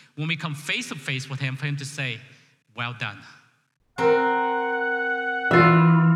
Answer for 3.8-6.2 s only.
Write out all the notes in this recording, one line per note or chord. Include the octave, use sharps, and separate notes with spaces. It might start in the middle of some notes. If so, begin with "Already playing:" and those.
C4 A#4 F#5
E3 F4 E5